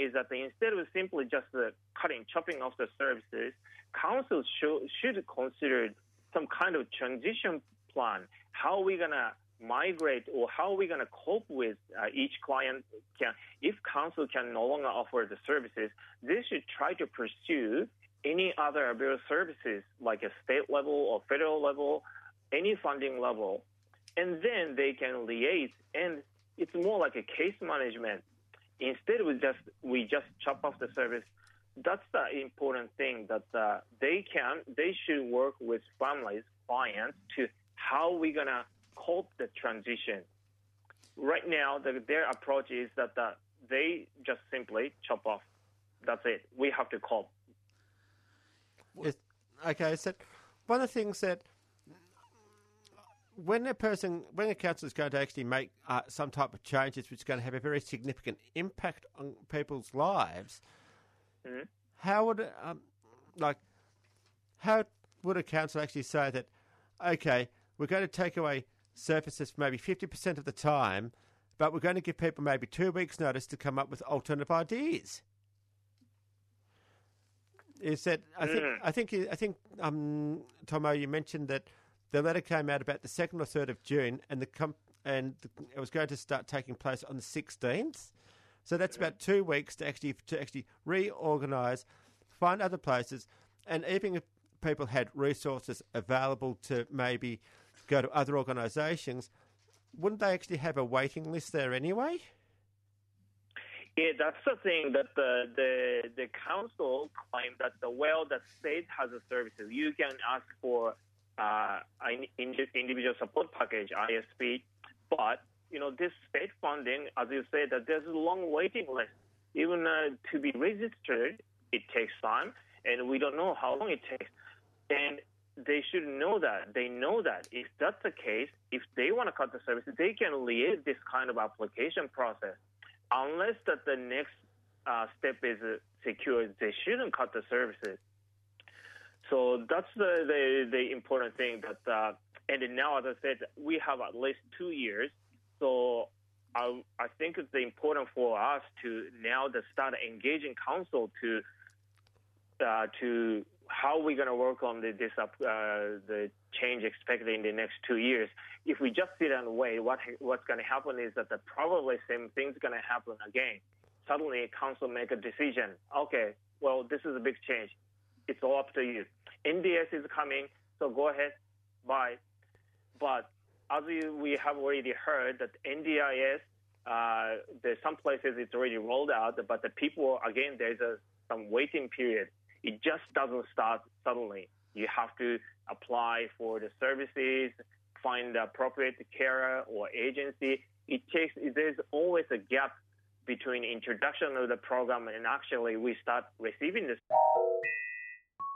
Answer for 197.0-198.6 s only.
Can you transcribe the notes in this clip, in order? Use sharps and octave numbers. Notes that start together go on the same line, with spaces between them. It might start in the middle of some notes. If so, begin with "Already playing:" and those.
D#5 E5 F#5 G5 A5 A#5
F#4 A#4 B4 E5
A#6 B6 D#7 E7
C#6